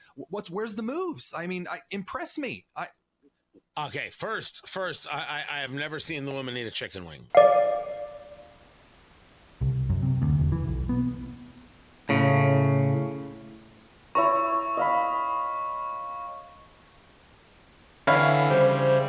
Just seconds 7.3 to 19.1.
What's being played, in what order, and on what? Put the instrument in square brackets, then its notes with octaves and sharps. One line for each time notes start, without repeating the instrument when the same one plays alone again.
[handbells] D5 F5
[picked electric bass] C2
F#2
C3
D2
E1
E3
B1
B3
[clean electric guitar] A2 C#3
[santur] E4 C#5 A#5 [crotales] C#6
[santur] D#5 F5 B5
[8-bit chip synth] D3 E3 [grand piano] C#5 E5 B5 [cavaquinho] F5
[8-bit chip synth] C#3 G3 [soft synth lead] C5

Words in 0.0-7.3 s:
What's where's the moves? I mean, I, impress me. I, Okay, first, first, I, I have never seen the woman eat a chicken wing.